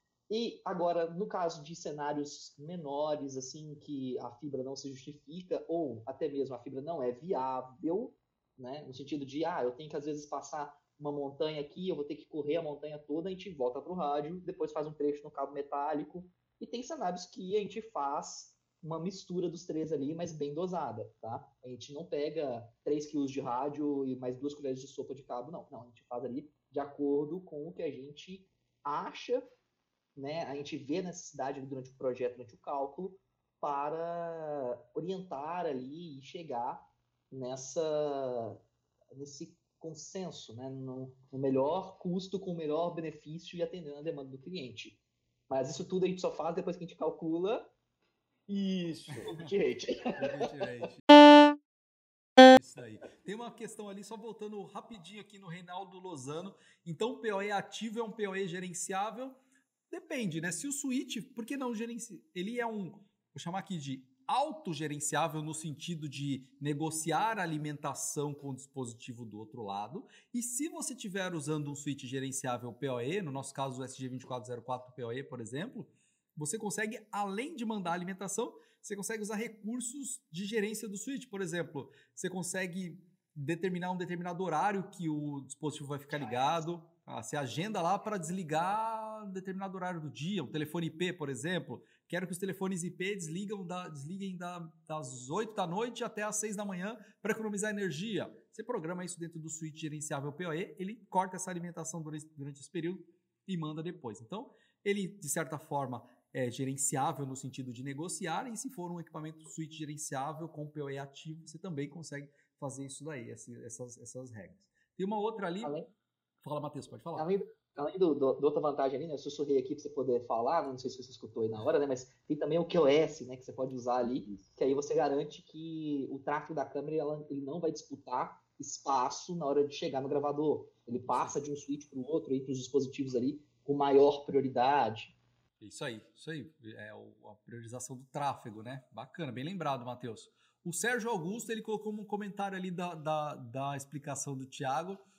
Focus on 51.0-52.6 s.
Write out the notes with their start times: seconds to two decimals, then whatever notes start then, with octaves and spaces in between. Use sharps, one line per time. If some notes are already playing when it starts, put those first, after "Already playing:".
51.10 D4
52.38 C4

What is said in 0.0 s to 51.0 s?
E agora, no caso de cenários menores, assim, que a fibra não se justifica, ou até mesmo a fibra não é viável, né? No sentido de, ah, eu tenho que às vezes passar uma montanha aqui, eu vou ter que correr a montanha toda, a gente volta para o rádio, depois faz um trecho no cabo metálico. E tem cenários que a gente faz uma mistura dos três ali, mas bem dosada, tá? A gente não pega 3 quilos de rádio e mais duas colheres de sopa de cabo, não. Não, a gente faz ali de acordo com o que a gente acha, né? A gente vê a necessidade durante o projeto, durante o cálculo, para orientar ali e chegar nessa nesse consenso, né, no, no melhor custo com o melhor benefício e atendendo a demanda do cliente. Mas isso tudo a gente só faz depois que a gente calcula isso. Rate.